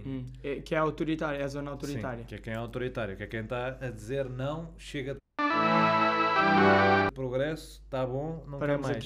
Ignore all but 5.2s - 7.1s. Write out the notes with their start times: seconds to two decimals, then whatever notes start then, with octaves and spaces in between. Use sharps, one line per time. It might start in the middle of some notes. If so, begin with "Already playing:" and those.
5.39 D4
5.50 A2 E3 A3 E4
6.36 G2 E3 G3 G4
6.58 F#4
6.79 G4